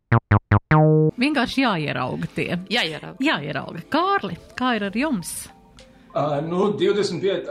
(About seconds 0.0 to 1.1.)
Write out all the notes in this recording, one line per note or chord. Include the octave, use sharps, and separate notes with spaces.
A#2
G#2
G#2
D#3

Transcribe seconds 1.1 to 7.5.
Vienkārši jāierauga tie. Jāierauga. Jāierauga. Kārli, kā ir ar jums? Uh, nu, 25.